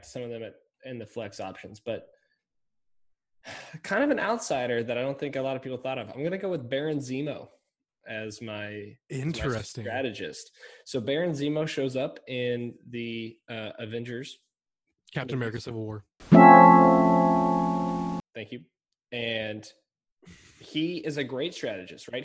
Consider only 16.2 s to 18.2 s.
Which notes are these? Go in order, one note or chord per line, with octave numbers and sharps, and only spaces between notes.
F3 A3 C4 C#4 E5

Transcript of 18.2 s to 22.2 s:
Thank you. And he is a great strategist, right?